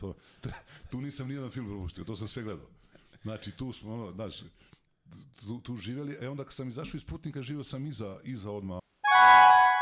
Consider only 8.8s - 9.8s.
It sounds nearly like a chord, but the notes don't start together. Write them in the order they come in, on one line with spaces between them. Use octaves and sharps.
G#5 C#6 F#5 B5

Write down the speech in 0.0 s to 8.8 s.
To, tu nisam nijedan film propustio, to sam sve gledao. Znači, tu smo, ono, znači, tu, tu živeli, e onda kad sam izašao iz Putnika, živeo sam iza, iza odma